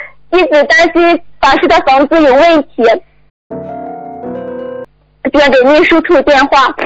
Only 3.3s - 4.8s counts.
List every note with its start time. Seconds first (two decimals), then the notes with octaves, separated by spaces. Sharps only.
3.50 F2 D3 F#3 A#3 D4 E5
3.69 F5
3.86 F#5
4.05 F5
4.23 B2 F#3 B3 E4 B4
4.35 C5
4.48 B4
4.59 C5